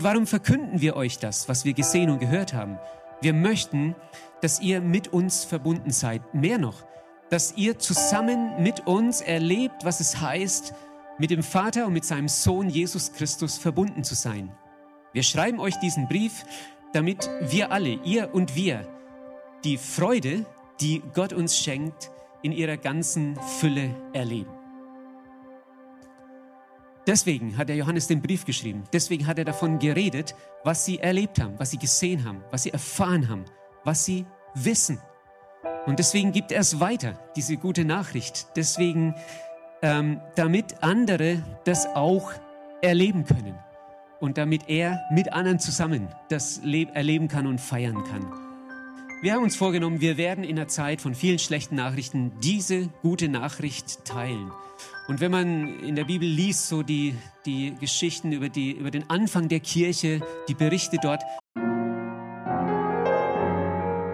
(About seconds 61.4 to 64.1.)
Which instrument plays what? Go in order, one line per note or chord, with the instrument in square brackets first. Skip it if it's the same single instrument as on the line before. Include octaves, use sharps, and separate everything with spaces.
[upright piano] A#2 F#3 F4
F2 C3 F3 F#4
G#4
A#4
C5
C5
F#2 F3 G#4
A#4